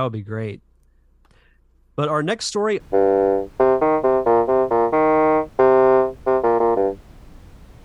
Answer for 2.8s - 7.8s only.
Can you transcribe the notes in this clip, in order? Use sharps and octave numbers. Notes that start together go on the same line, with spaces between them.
G2
C3
D#3
C3
A#2
C3
A#2
D#3
C3
C3
A#2
A#2
G2